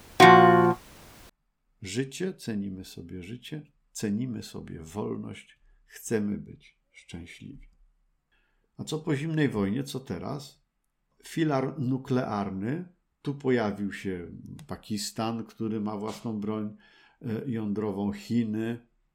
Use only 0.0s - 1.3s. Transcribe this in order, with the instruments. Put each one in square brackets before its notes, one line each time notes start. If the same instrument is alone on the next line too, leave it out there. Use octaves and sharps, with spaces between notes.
[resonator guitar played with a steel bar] A#2 F3 F#4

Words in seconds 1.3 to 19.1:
Życie, cenimy sobie życie, cenimy sobie wolność, chcemy być szczęśliwi. A co po zimnej wojnie, co teraz? filar nuklearny. Tu pojawił się Pakistan, który ma własną broń e, jądrową, Chiny,